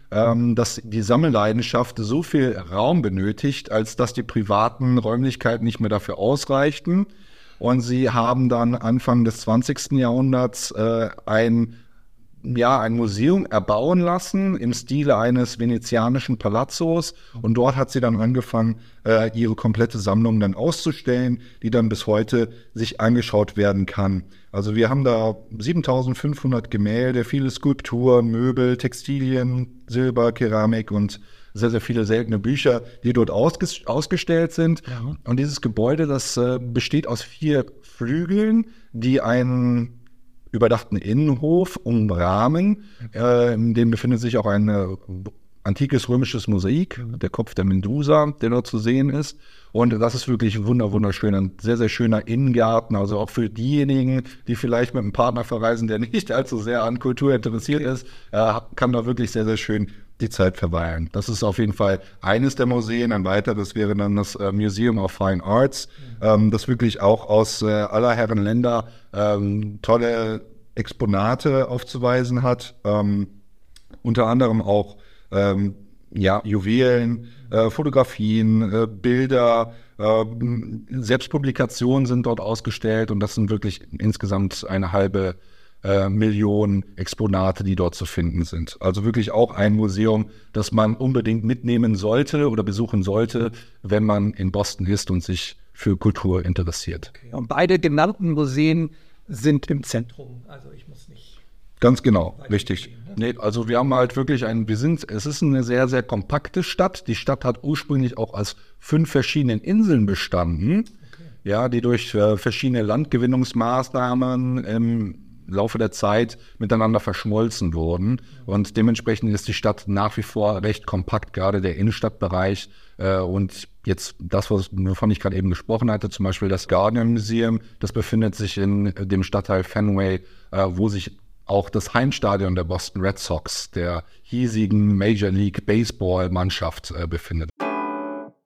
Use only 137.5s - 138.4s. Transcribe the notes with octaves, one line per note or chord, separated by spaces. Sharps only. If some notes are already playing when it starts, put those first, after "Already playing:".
F#2 F#3 A3 C#4 D4 G4 B4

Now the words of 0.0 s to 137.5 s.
ähm, dass die Sammelleidenschaft so viel Raum benötigt, als dass die privaten Räumlichkeiten nicht mehr dafür ausreichten. Und sie haben dann Anfang des 20. Jahrhunderts äh, ein ja, ein Museum erbauen lassen im Stile eines venezianischen Palazzos. Und dort hat sie dann angefangen, äh, ihre komplette Sammlung dann auszustellen, die dann bis heute sich angeschaut werden kann. Also wir haben da 7500 Gemälde, viele Skulpturen, Möbel, Textilien, Silber, Keramik und sehr, sehr viele seltene Bücher, die dort ausges ausgestellt sind. Ja. Und dieses Gebäude, das äh, besteht aus vier Flügeln, die einen überdachten Innenhof umrahmen. Äh, in dem befindet sich auch ein äh, antikes römisches Mosaik, der Kopf der Medusa, der dort zu sehen ist. Und das ist wirklich wunder, wunderschön. Ein sehr, sehr schöner Innengarten. Also auch für diejenigen, die vielleicht mit einem Partner verreisen, der nicht allzu sehr an Kultur interessiert ist, äh, kann da wirklich sehr, sehr schön die Zeit verweilen. Das ist auf jeden Fall eines der Museen. Ein weiteres wäre dann das äh, Museum of Fine Arts, ähm, das wirklich auch aus äh, aller Herren Länder ähm, tolle Exponate aufzuweisen hat. Ähm, unter anderem auch ähm, ja, Juwelen, äh, Fotografien, äh, Bilder, äh, selbst Publikationen sind dort ausgestellt und das sind wirklich insgesamt eine halbe äh, Millionen Exponate, die dort zu finden sind. Also wirklich auch ein Museum, das man unbedingt mitnehmen sollte oder besuchen sollte, wenn man in Boston ist und sich für Kultur interessiert. Okay. Und beide genannten Museen sind im Zentrum. Also ich muss nicht. Ganz genau, richtig. Gehen, ne? Nee, also wir haben halt wirklich ein, wir sind, es ist eine sehr, sehr kompakte Stadt. Die Stadt hat ursprünglich auch aus fünf verschiedenen Inseln bestanden. Okay. Ja, die durch äh, verschiedene Landgewinnungsmaßnahmen im Laufe der Zeit miteinander verschmolzen wurden. Und dementsprechend ist die Stadt nach wie vor recht kompakt, gerade der Innenstadtbereich. Äh, und jetzt das, wovon ich gerade eben gesprochen hatte, zum Beispiel das Guardian Museum, das befindet sich in dem Stadtteil Fenway, äh, wo sich auch das Heimstadion der Boston Red Sox, der hiesigen Major League Baseball Mannschaft äh, befindet.